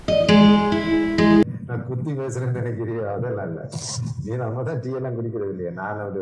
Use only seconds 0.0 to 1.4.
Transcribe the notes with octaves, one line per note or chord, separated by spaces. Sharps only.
D#5
G#3
E4
G#3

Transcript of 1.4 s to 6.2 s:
நான் குத்தி பேசுறேன்னு நினைக்கிறியோ? அதெல்லாம் இல்லை. நீ நம்ம தான் டீ எல்லாம் குடிக்கிறது இல்லையா. நான் அப்படி